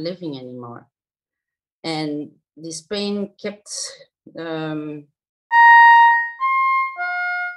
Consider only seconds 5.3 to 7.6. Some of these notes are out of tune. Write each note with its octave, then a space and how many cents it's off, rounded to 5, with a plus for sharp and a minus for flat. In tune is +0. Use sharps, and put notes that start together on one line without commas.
A#5 +5
C6 +30
F5 +40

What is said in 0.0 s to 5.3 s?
living anymore and this pain kept um,